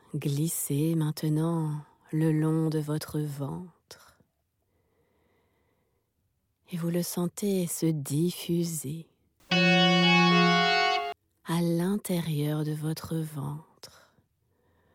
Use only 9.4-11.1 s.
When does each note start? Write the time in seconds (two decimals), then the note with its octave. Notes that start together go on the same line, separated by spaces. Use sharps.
9.52 F3 F#4 C#5 F#5
10.01 F#5 G#5
10.32 G#4 F5